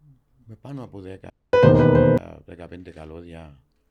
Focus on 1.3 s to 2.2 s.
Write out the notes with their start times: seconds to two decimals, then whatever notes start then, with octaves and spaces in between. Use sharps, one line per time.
1.53 B4
1.63 E1 D#2 D#3 C5
1.80 B4
1.95 C5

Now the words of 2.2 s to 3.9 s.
10-15 καλώδια